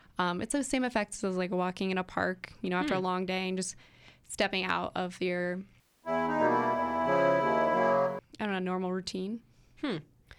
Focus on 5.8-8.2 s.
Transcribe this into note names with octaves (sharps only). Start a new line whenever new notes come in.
E2 E4
D#4
B2 G3 A#3
E4
E2
C#3 F3
D#2
C#3 F#3 A#3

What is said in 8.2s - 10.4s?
i don't know normal routine Hmm.